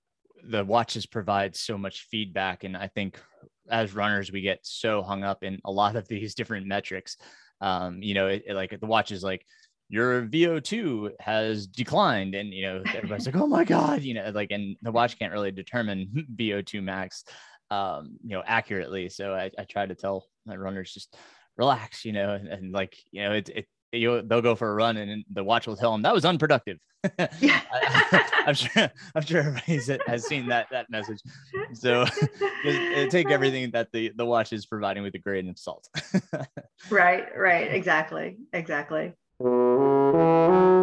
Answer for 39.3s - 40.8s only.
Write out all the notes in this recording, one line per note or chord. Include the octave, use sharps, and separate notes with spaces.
B2
C#3
E3
F#3